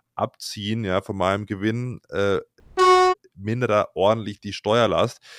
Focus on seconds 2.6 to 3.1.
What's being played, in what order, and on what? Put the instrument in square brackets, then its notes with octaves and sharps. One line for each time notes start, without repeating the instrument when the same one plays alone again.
[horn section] F#4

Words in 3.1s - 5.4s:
mindert er ordentlich die Steuerlast,